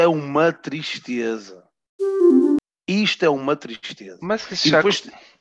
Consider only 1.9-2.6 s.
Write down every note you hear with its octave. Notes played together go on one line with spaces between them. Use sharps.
G4
F4
C4
D4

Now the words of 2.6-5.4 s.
Isto é uma tristeza. Mas e depois,